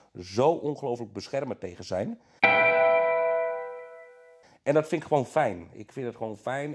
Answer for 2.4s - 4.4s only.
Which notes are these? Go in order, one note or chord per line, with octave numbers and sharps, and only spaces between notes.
B4 E5 G5